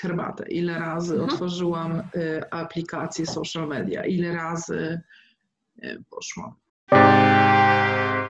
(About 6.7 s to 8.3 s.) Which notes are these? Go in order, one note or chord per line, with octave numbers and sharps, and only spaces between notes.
G#2 C3 G4 D5 G5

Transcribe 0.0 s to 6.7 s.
herbatę? Ile razy mhm. otworzyłam y, aplikację social media? Ile razy poszłam